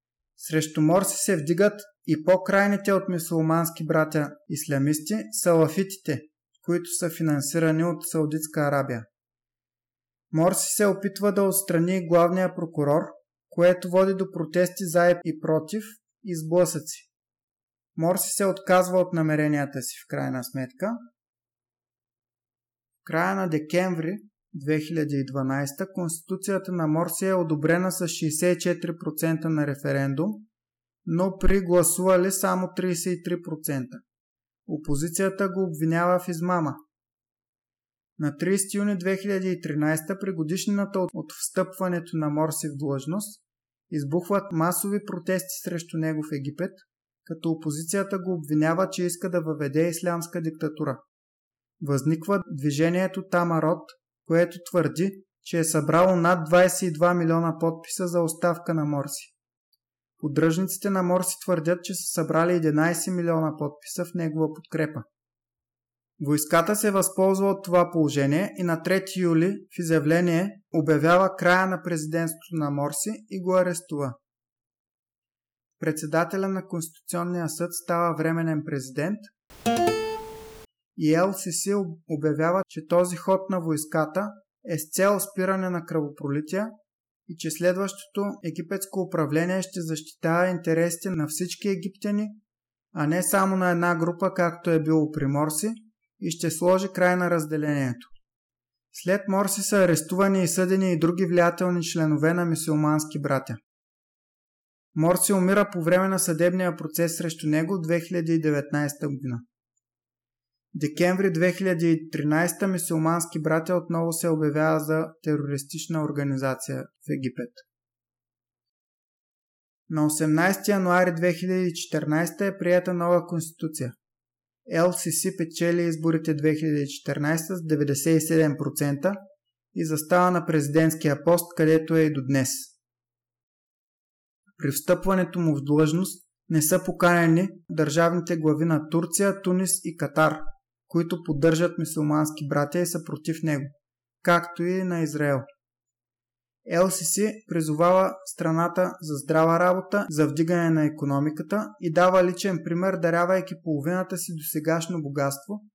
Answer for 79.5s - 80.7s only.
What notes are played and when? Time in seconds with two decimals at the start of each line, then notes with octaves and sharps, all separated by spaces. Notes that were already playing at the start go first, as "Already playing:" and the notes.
79.66 A#3
79.76 F4
79.87 A4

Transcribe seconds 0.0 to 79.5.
Срещу Морси се вдигат и по-крайните от мисулмански братя ислямисти салафитите, които са финансирани от Саудитска Арабия. Морси се опитва да отстрани главния прокурор, което води до протести за и против и сблъсъци. Морси се отказва от намеренията си в крайна сметка. В края на декември 2012 Конституцията на Морси е одобрена с 64% на референдум, но при гласували само 33%. Опозицията го обвинява в измама. На 30 юни 2013 при годишнината от встъпването на Морси в длъжност избухват масови протести срещу него в Египет, като опозицията го обвинява, че иска да въведе ислямска диктатура. Възниква движението Тамарот, което твърди, че е събрало над 22 милиона подписа за оставка на Морси. Поддръжниците на Морси твърдят, че са събрали 11 милиона подписа в негова подкрепа. Войската се възползва от това положение и на 3 юли в изявление обявява края на президентството на Морси и го арестува. Председателя на Конституционния съд става временен президент